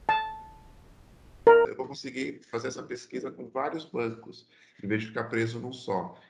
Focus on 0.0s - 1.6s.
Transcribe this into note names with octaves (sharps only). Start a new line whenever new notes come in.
A5
A#4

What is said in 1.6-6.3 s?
Eu vou conseguir fazer essa pesquisa com vários bancos, em vez de ficar preso num só.